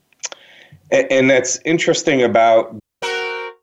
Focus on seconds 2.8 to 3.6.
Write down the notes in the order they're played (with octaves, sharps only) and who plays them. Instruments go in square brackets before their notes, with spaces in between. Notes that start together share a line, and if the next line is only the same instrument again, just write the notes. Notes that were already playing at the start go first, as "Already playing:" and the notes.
[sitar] C4 F#4 A#4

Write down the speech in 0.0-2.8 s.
and, and that's interesting about